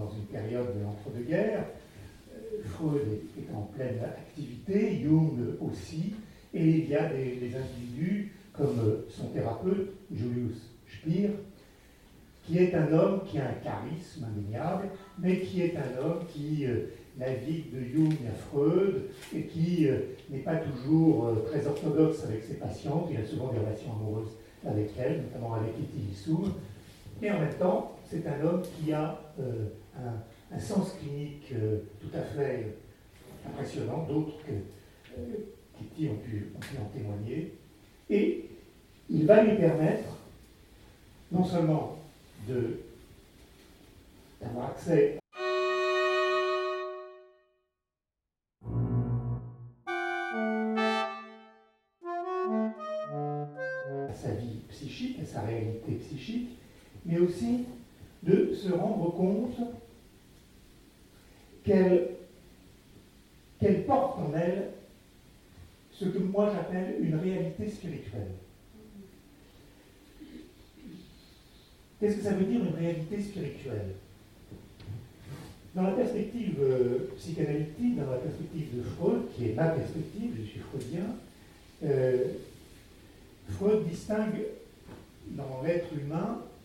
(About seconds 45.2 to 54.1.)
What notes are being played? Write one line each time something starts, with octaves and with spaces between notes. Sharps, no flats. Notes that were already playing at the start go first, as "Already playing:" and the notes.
F#4 D#5
A#1 B2
F4 F#5 G5 D6
A3 E5 F#5
G4 A4 G5
F4
F#4
A3
D#5
D3
C5
C#3